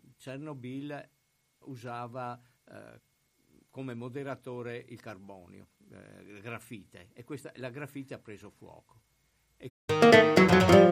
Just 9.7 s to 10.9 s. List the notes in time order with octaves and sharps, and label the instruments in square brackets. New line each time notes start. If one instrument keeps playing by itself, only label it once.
[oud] D#3
[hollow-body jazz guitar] A#3
[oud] D#3 [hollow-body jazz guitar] A3
[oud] E2 E3 [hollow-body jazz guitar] F#3
[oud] F2 F3 [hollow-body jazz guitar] F#3
[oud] F#2 F#3
[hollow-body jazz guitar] F3 [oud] G3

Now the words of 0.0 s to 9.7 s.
Chernobyl usava eh, come moderatore il carbonio, eh, grafite, e questa, la grafite ha preso fuoco. E